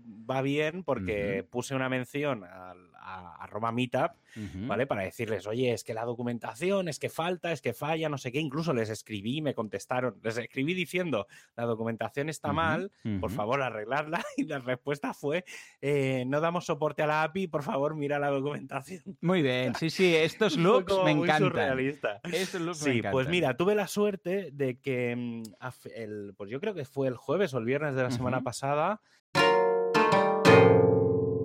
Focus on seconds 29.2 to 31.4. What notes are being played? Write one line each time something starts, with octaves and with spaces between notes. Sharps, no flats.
F#3 F4 A#4
A3 D#4 F4
G3
F#2 A2 C3 F3 F4 D#5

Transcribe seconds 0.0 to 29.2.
va bien porque puse una mención al, a, arroba meetup, ¿vale? Para decirles, oye, es que la documentación, es que falta, es que falla, no sé qué. Incluso les escribí y me contestaron. Les escribí diciendo, la documentación está mal, por favor, arreglarla. Y la respuesta fue, eh, no damos soporte a la API, por favor, mira la documentación. Muy bien, sí, sí, estos looks me encantan. Surrealista. Estos looks sí, pues mira, tuve la suerte de que, mm, el, pues yo creo que fue el jueves o el viernes de la semana pasada,